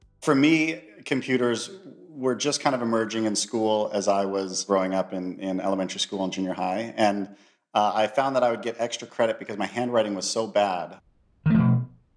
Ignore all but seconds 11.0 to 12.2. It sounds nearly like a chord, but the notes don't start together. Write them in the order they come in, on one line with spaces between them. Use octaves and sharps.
D#3 A3 F3 B2